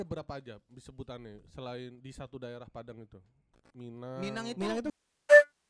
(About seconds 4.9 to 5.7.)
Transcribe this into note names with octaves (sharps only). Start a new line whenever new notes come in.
D5